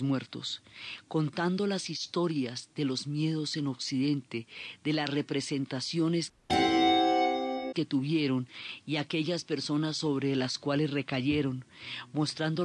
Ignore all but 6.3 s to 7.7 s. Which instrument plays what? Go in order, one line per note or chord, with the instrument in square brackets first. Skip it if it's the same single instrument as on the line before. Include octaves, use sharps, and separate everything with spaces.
[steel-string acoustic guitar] C4 E4 G4 [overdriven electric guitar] F#5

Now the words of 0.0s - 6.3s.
Muertos, contando las historias de los miedos en Occidente, de las representaciones